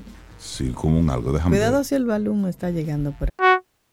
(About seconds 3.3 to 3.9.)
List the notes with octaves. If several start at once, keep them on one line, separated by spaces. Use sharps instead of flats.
F#4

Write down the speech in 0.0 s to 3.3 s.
Sí, como un algo. Déjame Cuidado ver. si el balón está llegando por